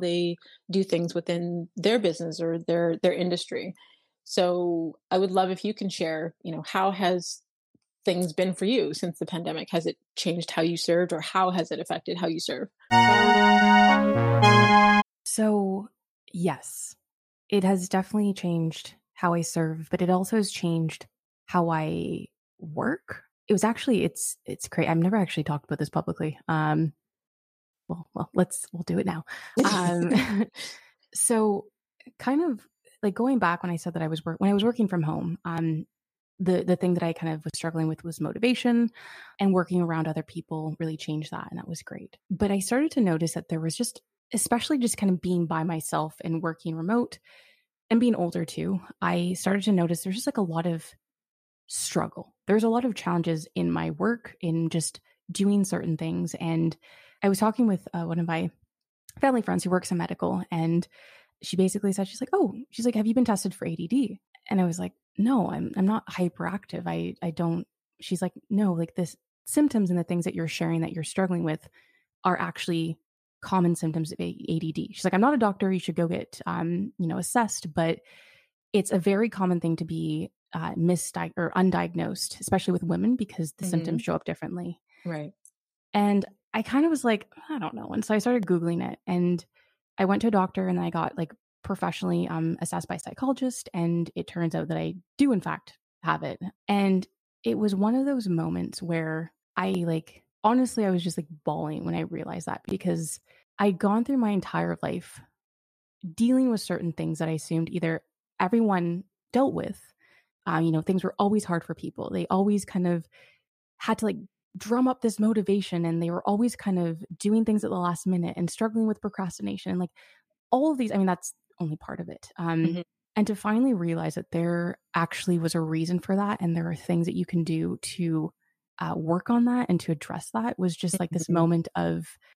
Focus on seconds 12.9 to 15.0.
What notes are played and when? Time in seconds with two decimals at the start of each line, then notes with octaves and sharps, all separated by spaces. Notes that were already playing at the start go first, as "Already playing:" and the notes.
Already playing: A#2 F#5 A#5
13.08 G#3
13.34 G#3
13.61 G#3
13.88 C#4
14.15 A#2
14.42 G#3 G#5 C6
14.68 G#3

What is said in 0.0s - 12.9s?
they do things within their business or their their industry. So I would love if you can share, you know, how has things been for you since the pandemic? Has it changed how you served or how has it affected how you serve?